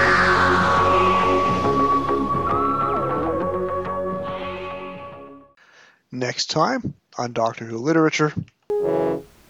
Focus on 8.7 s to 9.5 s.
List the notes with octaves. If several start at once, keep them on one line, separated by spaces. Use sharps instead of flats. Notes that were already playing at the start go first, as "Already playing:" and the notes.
Already playing: G#4
F#2 C#3 E3